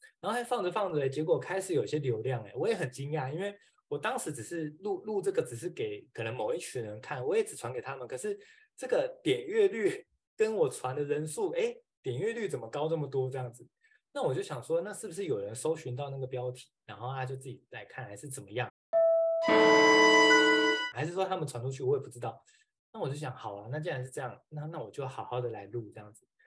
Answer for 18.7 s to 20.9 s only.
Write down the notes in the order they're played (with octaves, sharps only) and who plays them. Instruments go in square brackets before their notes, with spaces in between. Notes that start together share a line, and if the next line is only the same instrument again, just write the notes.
[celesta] E5
[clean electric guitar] D#4 E4 A4 [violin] B5
[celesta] F#6